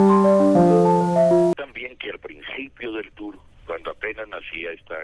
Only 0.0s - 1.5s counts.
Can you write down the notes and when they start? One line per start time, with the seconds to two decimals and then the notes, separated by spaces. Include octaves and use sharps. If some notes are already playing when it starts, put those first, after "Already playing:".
Already playing: G3 A5
0.09 C6
0.24 D5
0.40 D4
0.55 F3 F5
0.70 A4
0.85 A5
1.01 C5
1.16 E5
1.31 F4